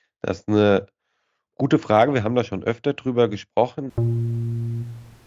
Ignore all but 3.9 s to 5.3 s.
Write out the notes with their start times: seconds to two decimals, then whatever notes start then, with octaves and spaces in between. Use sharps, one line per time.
3.98 A#2